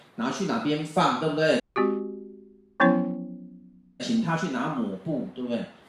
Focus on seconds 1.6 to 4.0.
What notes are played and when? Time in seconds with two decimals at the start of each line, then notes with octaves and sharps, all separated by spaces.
1.76 G#3 C4 F#4 G4
2.80 F3 F#3 B3 C#4 E4 C#5